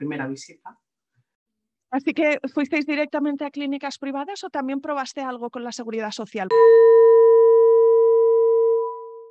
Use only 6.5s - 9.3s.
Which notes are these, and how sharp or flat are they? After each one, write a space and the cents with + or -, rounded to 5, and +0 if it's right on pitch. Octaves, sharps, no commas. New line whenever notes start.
A#4 -35 B5 +0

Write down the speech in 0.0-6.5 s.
primera visita. Así que fuisteis directamente a clínicas privadas o también probaste algo con la seguridad social,